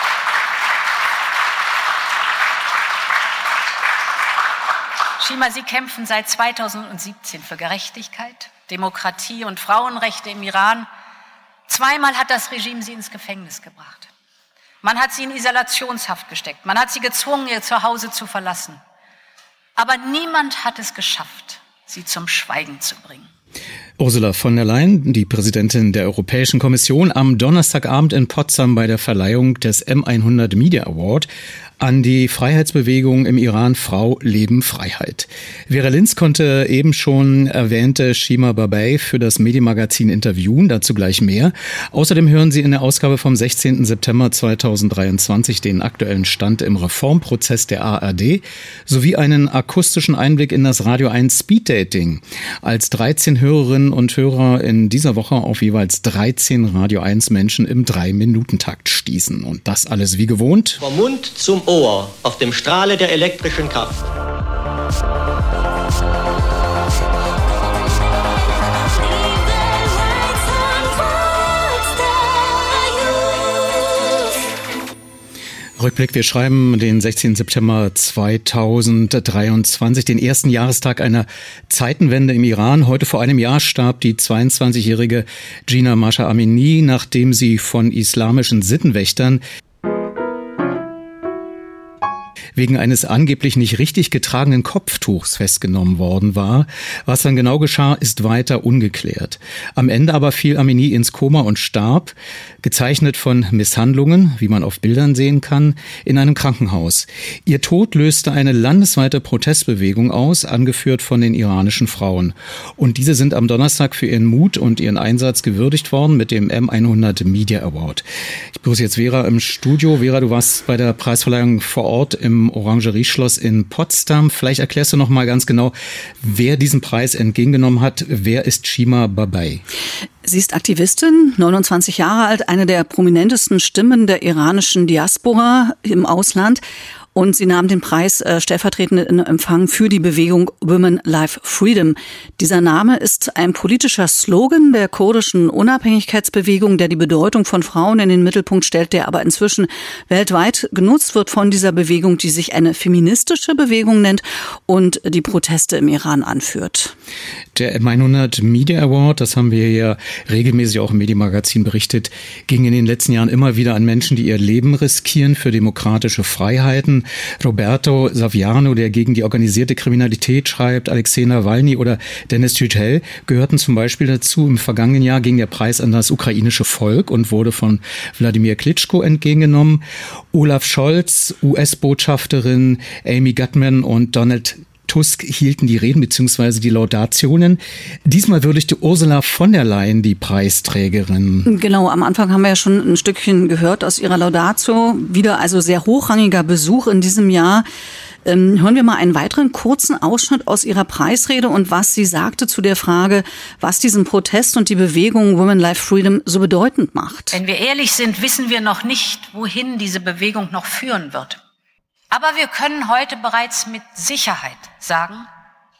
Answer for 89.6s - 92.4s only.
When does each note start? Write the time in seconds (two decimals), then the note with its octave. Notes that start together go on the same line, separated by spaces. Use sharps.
89.84 F3 G#3 B3
90.16 B3 E4 A#4 B4
90.58 C3 F3 C#4 D4 F4
90.75 E4
91.23 E4 F#4
92.02 G#5 C#6